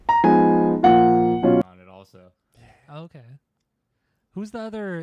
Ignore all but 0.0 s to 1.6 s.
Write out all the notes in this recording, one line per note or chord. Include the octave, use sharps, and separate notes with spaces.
A#5
F3 G#3 B3 D#4 G#5
A#2 F3 A#3 F4 F#5
B2 F#3 C#4 F4